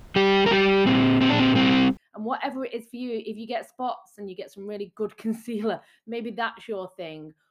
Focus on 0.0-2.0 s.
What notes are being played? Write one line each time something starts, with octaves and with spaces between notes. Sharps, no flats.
G3 G4
A#4
G3 G4
A#2 C4
A#2 C4
D4
C4
G3 C4